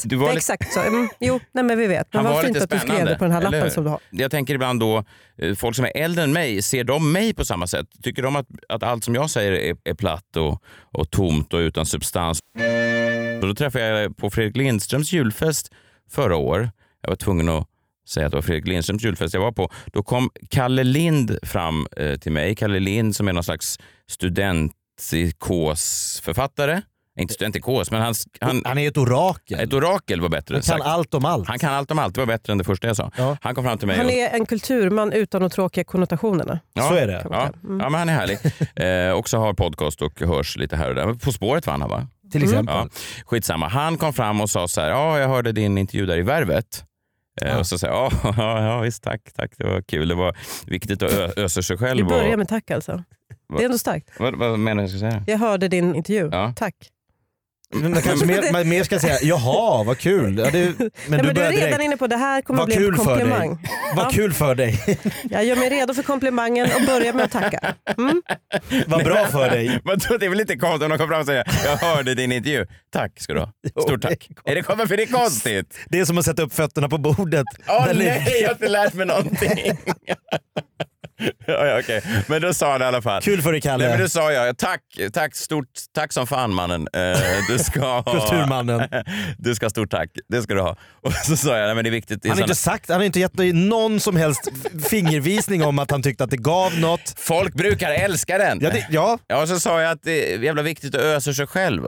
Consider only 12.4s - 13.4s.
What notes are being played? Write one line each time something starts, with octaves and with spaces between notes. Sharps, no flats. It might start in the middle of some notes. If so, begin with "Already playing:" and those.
A#2 D5